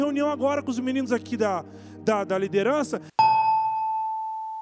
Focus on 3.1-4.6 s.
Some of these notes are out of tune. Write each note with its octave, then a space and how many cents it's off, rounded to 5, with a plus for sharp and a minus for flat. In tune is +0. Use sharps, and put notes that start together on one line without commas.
A5 +0